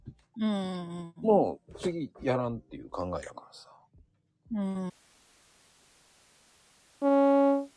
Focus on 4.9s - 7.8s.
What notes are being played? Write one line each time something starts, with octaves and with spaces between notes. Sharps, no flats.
C#4